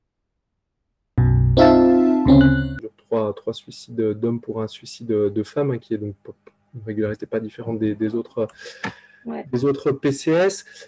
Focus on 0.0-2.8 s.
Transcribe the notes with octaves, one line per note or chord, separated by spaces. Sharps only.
B1 F#2 B2
C4 D#4 F4 E5 F5 A5
D2 C#3 C4 C#4
F#6